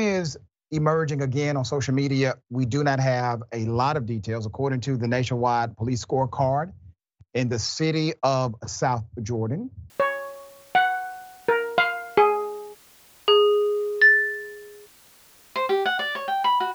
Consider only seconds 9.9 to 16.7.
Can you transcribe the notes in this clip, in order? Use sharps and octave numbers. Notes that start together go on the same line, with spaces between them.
C#5
F#5
A#4
F5
G#4
G#4
A6
C5
G4
F#5
D5
C#5
G5
B5
F#4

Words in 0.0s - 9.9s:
is emerging again on social media. We do not have a lot of details. According to the nationwide police scorecard in the city of South Jordan,